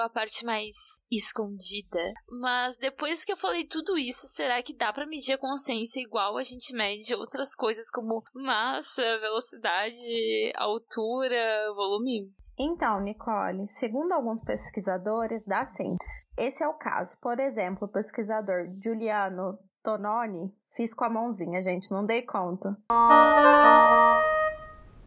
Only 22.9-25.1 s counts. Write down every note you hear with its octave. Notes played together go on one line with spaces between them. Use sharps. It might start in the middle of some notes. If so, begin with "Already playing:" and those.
Already playing: A#3
D4 D#5
D4 D5
C5
D5
A#3 D#5
A#3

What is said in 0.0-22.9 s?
a parte mais escondida. Mas depois que eu falei tudo isso, será que dá para medir a consciência igual a gente mede outras coisas como massa, velocidade, altura, volume? Então, Nicole, segundo alguns pesquisadores, dá sim. Esse é o caso. Por exemplo, o pesquisador Giuliano Tononi, fiz com a mãozinha, gente, não dei conta.